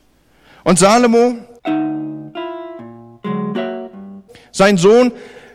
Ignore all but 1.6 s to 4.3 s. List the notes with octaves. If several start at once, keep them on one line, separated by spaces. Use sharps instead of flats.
D2 D#4 E5 F#5
E4 F4
A#2
D3 F#3 G#3
A#3 F#4 C#5 E5
G2